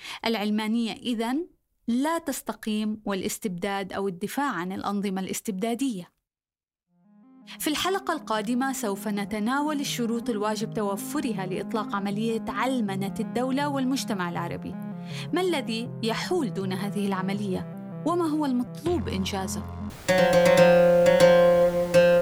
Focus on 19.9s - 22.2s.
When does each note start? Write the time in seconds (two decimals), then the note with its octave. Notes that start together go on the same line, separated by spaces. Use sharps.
20.08 F#3
20.18 F3
20.33 F3
20.45 F#3
20.57 F3
21.06 F#3
21.20 F3
21.94 F3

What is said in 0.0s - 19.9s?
العلمانية اذا لا تستقيم والاستبداد أو الدفاع عن الأنظمة الاستبدادية. في الحلقة القادمة سوف نتناول الشروط الواجب توفرها لإطلاق عملية علمنة الدولة والمجتمع العربي. ما الذي يحول دون هذه العملية؟ وما هو المطلوب إنجازه؟